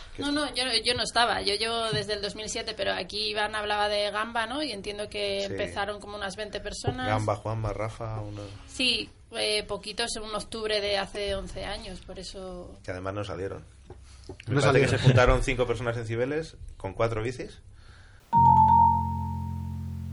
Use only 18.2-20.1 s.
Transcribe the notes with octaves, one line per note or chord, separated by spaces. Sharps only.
F2 C3 F3 A3 A#5
A5
A5
A#5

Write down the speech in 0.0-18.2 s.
cuenta. No, no, yo, yo no estaba. Yo llevo desde el 2007, pero aquí Iván hablaba de Gamba, ¿no? Y entiendo que Sí. empezaron como unas 20 personas. Gamba, Juanma, Rafa, uno Sí, eh, poquitos en un octubre de hace 11 años, por eso... que además no salieron. No Me parece salieron. que se juntaron cinco personas en Cibeles con cuatro bicis